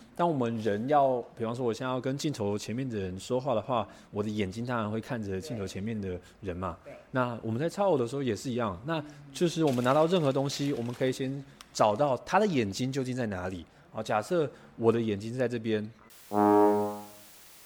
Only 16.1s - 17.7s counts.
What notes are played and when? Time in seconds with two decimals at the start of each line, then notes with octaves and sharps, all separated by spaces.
16.34 G#2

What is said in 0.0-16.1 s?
当我们人要，比方说我现在要跟镜头前面的人说话的话，我的眼睛当然会看着镜头前面的人嘛。那我们在超偶的时候也是一样。那就是我们拿到任何东西，我们可以先找到他的眼睛究竟在哪里。好，假设我的眼睛在这边，